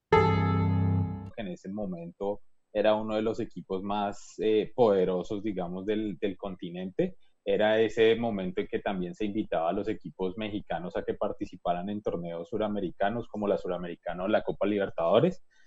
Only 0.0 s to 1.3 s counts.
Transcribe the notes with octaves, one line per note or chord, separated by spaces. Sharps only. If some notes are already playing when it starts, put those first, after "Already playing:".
G2 E3 G#4 A4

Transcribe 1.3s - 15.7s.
que en ese momento era uno de los equipos más eh, poderosos, digamos, del, del continente era ese momento en que también se invitaba a los equipos mexicanos a que participaran en torneos suramericanos como la Suramericana o la Copa Libertadores,